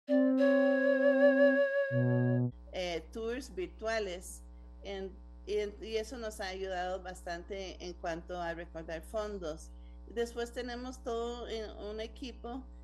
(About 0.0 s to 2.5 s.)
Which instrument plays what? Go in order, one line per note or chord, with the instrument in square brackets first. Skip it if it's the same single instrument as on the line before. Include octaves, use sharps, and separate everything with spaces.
[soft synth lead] C4 [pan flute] D5
[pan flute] C#5
[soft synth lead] B2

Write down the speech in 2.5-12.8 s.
eh, tours virtuales. En, y, y, eso nos ha ayudado bastante en cuanto a recordar fondos. Después tenemos todo un equipo